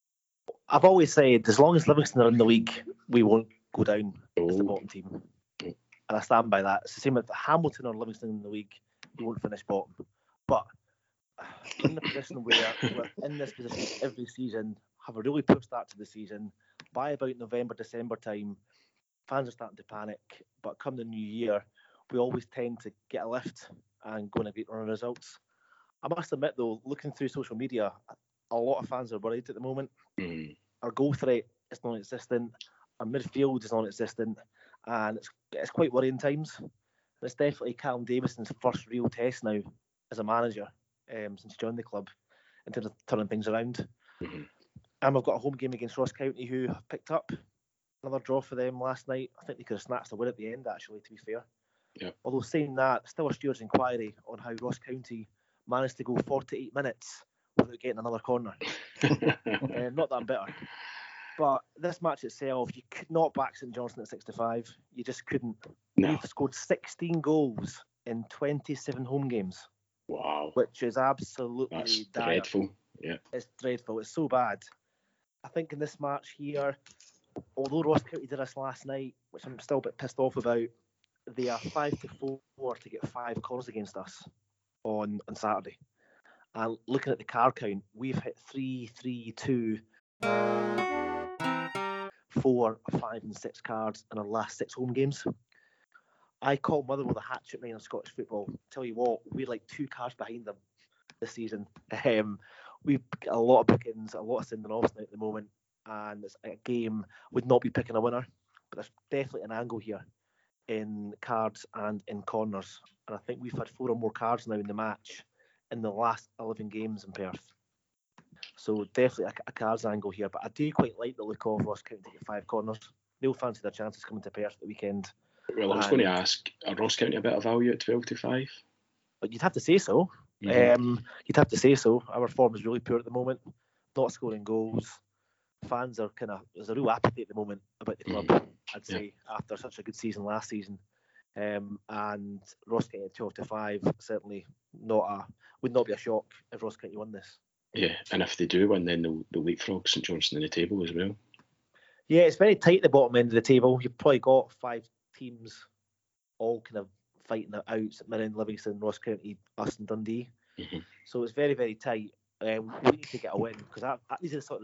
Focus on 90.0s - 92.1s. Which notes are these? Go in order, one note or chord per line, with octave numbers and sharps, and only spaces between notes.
A#2 G#3 A#3
F#4
E2 D4
E3 C4 A#5
G3